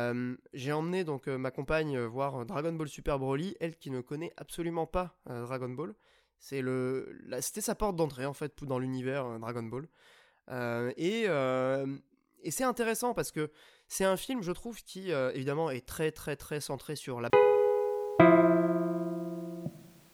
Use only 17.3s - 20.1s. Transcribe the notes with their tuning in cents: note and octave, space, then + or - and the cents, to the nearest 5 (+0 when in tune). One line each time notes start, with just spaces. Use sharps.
G#4 +0 B4 +0
F3 +0 E4 +0 E5 -40